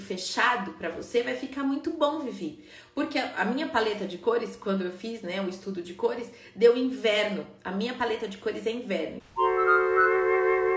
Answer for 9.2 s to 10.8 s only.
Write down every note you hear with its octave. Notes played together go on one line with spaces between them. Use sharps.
F#4 A4 C5 A#5 C6
E6
D#6 F6
E6 F#6